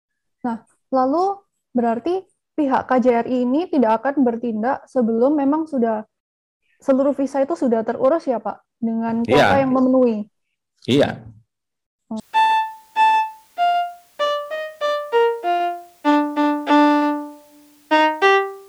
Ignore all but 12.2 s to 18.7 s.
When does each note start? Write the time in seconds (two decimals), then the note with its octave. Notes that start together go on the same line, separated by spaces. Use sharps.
12.34 A5
12.97 A5
13.58 F5
14.20 D5
14.51 D#5
14.81 D5
15.12 A#4
15.44 F4
16.05 D4
16.37 D4
16.67 D4
17.91 D#4
18.22 G4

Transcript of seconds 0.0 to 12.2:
Nah, lalu berarti pihak KJRI ini tidak akan bertindak sebelum memang sudah seluruh visa itu sudah terurus ya, Pak, dengan kuota ya. yang memenuhi. Iya. Hmm.